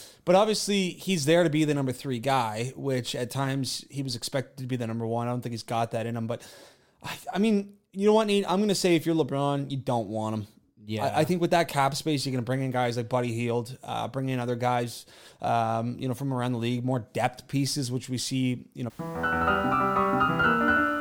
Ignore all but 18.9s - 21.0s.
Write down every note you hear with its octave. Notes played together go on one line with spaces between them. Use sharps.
E3
E2
E6 F#6
E2
E6
G3 D#6 F6
C3
D6 E6
G3
G3 C#6 D#6
C3
D#6 F6
E3
F6
A#3 E6 F#6
D4
E6 F#6
D4